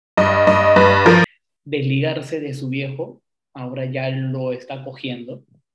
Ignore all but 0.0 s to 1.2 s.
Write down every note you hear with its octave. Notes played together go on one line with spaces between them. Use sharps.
G2 D#5
G2 D#5
G2 B4
F3 A#4